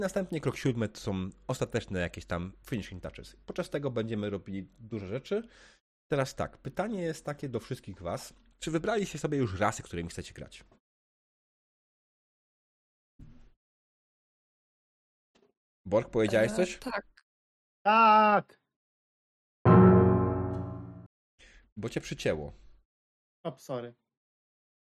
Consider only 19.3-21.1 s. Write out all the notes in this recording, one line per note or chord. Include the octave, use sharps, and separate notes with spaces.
A#1 F#2 C6 E6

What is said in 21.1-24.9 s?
Bo cię przycięło. O, sorry.